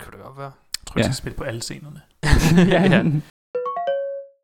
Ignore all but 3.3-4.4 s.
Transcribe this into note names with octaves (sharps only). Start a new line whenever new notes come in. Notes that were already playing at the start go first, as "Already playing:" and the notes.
B4
C#6
F5
C#5